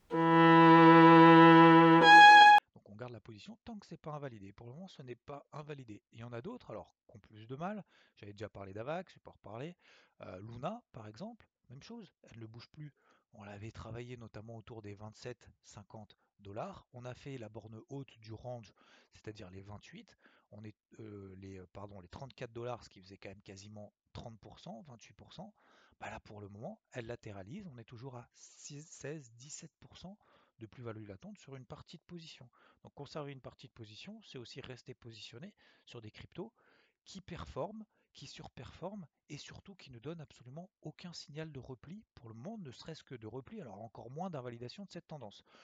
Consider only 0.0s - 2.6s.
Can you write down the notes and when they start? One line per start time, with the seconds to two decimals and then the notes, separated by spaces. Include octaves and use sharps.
0.16 E3
2.04 G#5